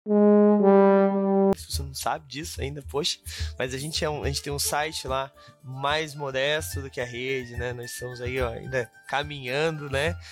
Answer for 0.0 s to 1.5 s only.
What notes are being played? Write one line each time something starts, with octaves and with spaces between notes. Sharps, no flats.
G#3
G3
G3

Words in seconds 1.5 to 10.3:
Se você não sabe disso ainda, poxa. Mas a gente, é um, a gente tem um site lá mais modesto do que a rede, né? Nós estamos aí ó, ainda caminhando, né?